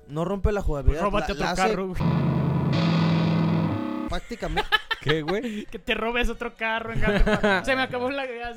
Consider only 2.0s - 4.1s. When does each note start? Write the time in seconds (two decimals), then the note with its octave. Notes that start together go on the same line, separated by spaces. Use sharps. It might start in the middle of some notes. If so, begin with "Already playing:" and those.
Already playing: F2 C#3 E3 G#3 A#3
2.73 G#2 E3 C#4 D#4